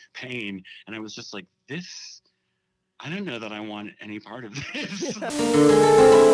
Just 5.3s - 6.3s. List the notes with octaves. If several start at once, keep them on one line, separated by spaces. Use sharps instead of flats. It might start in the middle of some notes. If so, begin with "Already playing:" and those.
Already playing: D4
A#3
D3
G#3
A4
C4
E4